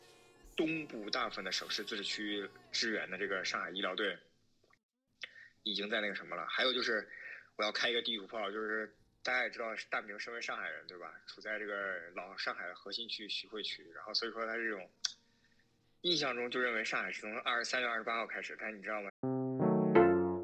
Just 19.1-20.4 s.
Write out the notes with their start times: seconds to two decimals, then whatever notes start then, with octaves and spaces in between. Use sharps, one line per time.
19.23 C3
19.59 D#3 F#3 A3
19.95 F#2 F4 A4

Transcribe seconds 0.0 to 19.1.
东部大部分的省市自治区支援的这个上海医疗队，已经在那个什么了。还有就是，我要开一个地图炮，就是大家也知道，大明身为上海人，对吧？处在这个老上海的核心区徐汇区，然后所以说他这种印象中就认为上海是从二十三月二十八号开始，但你知道吗？